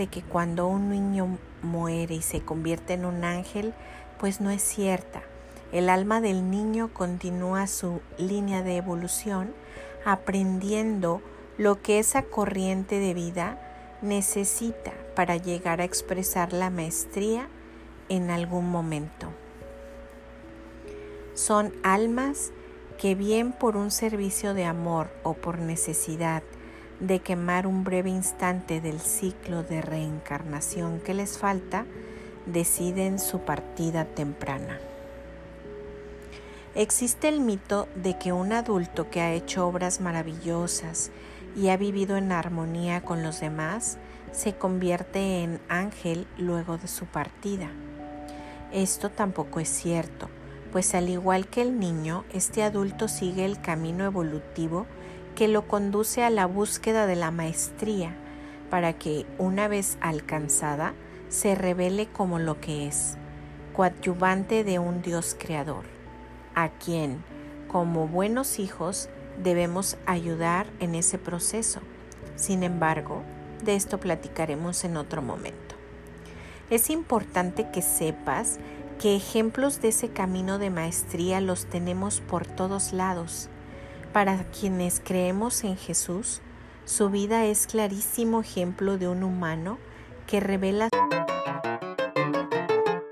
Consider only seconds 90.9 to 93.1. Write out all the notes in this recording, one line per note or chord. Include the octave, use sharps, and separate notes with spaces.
G2 B4
E3 C5
F2 C#5
C#3 E3
A#2
F#3
F#2 C5
D3 F#3 C5
F2 C#5
C3 F3 A#4
A#2 A4
F3 G#4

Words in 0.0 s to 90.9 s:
de que cuando un niño muere y se convierte en un ángel, pues no es cierta. El alma del niño continúa su línea de evolución aprendiendo lo que esa corriente de vida necesita para llegar a expresar la maestría en algún momento. Son almas que bien por un servicio de amor o por necesidad de quemar un breve instante del ciclo de reencarnación que les falta, deciden su partida temprana. Existe el mito de que un adulto que ha hecho obras maravillosas y ha vivido en armonía con los demás se convierte en ángel luego de su partida. Esto tampoco es cierto, pues al igual que el niño, este adulto sigue el camino evolutivo que lo conduce a la búsqueda de la maestría para que, una vez alcanzada, se revele como lo que es, coadyuvante de un Dios creador, a quien, como buenos hijos, debemos ayudar en ese proceso. Sin embargo, de esto platicaremos en otro momento. Es importante que sepas que ejemplos de ese camino de maestría los tenemos por todos lados. Para quienes creemos en Jesús, su vida es clarísimo ejemplo de un humano que revela